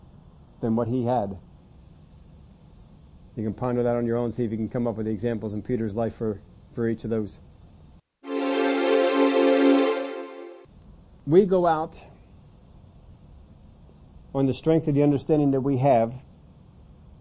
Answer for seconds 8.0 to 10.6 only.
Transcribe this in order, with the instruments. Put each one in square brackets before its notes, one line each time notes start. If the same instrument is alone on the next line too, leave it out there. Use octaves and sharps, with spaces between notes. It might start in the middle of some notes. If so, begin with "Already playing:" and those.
[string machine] C#4 F4 G4 A4 C5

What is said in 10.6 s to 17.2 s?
we go out on the strength of the understanding that we have,